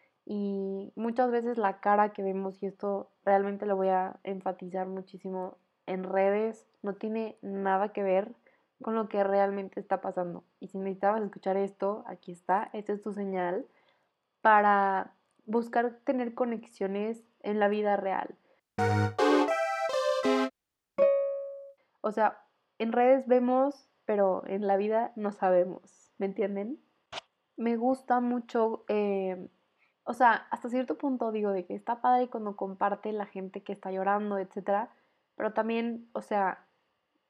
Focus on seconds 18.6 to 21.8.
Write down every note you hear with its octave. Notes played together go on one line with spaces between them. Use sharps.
G#2 A#4 F#5
D4 F#4 G#4 A4 C5
E5 G5
C5 D5
C4 G#4 C5 E5
C#5 D#5